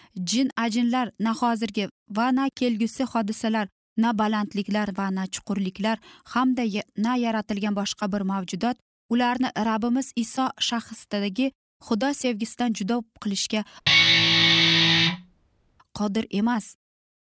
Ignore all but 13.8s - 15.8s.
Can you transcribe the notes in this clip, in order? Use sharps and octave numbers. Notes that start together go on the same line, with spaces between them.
E3 C#5